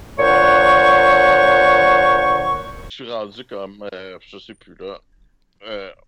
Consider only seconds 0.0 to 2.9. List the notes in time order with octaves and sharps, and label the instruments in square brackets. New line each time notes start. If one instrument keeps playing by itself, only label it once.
[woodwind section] A#2 D3 C5 C#5 F#5 C#6